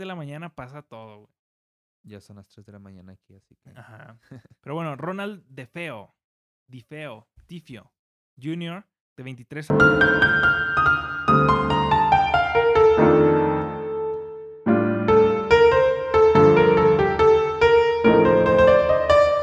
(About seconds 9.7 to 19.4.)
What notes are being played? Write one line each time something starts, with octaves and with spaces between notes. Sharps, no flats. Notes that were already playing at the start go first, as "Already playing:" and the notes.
Already playing: G1 G2 D#3 A3 C4
F6
G6
G6
F6
D#6
F6
D2 D3 G3 C4 D#6
C6
A#5
A5
G5
F5
A#4
A4
F2 D#3 A3 D4 F4
A2 G3 D4 F4
A4
A#4
C5
A4
G2 D3 F3 A4
A#4
A4
G4
A4
A#4
A1 A2 F3 A3 D#4 A#4
C5
C5
C5
D5
D#5
D5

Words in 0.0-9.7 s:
de la mañana pasa todo, güey. Ya son las 3 de la mañana aquí, así que. Ajá. Pero bueno, Ronald DeFeo, DeFeo, Tifio, Jr., de 23